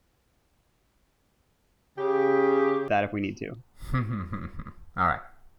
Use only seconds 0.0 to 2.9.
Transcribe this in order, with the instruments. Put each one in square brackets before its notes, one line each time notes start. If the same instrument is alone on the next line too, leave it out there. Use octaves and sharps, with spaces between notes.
[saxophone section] C#3 G4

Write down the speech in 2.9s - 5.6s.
that if we need to. All right.